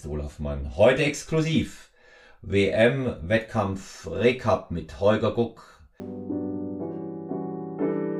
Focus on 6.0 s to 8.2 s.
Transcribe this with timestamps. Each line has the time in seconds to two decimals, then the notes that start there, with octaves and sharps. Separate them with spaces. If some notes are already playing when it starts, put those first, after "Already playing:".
Already playing: G2 F#3 B3 D4
6.29 G2 F#3 B3 D4
6.79 E3 G3 C#4 F#4
7.29 E3 G3 C#4 F#4
7.79 E3 G3 D4 A4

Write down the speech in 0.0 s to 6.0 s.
Olaf Mann. Heute exklusiv WM-Wettkampf Recap mit Holger Guck